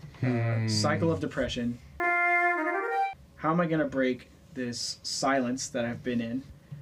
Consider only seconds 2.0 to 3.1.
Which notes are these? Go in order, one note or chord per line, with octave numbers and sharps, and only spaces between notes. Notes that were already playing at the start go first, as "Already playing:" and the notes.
Already playing: F4
D#4
F4
G4
A#4
G5